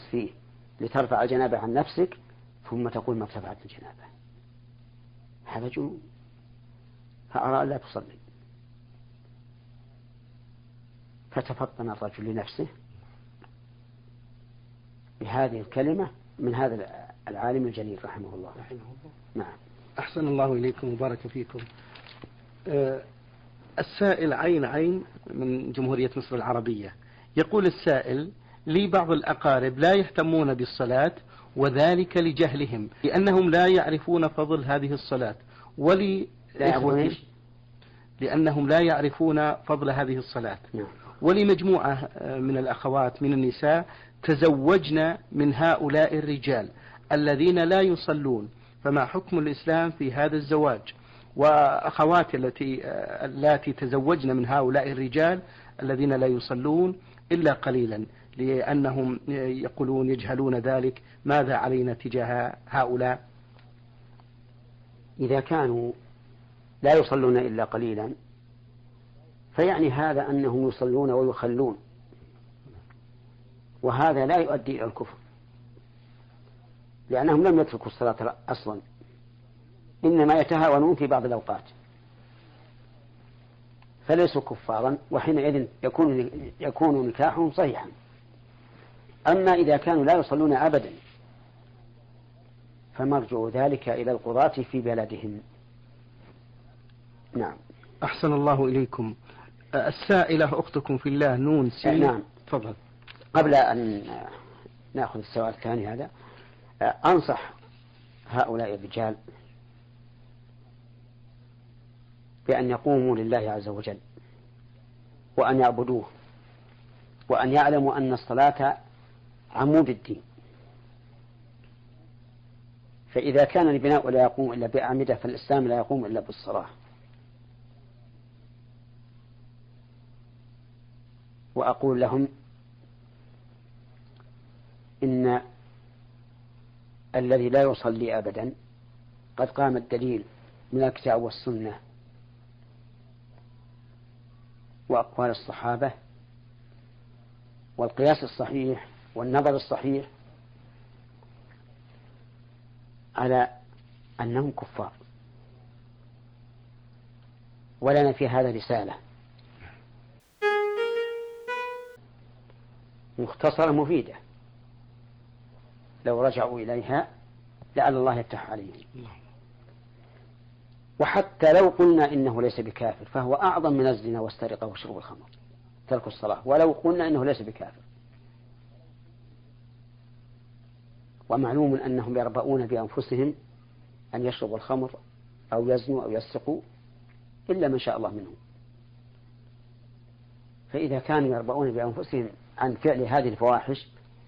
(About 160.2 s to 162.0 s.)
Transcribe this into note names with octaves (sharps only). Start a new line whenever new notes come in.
G#4
A#4
B4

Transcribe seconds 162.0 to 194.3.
مختصرة مفيدة. لو رجعوا إليها لعل الله يفتح عليهم. وحتى لو قلنا إنه ليس بكافر فهو أعظم من الزنا والسرقة وشرب الخمر ترك الصلاة. ولو قلنا إنه ليس بكافر. ومعلوم أنهم يربؤون بأنفسهم أن يشربوا الخمر أو يزنوا أو يسرقوا إلا من شاء الله منهم. فإذا كانوا يربؤون بأنفسهم عن فعل هذه الفواحش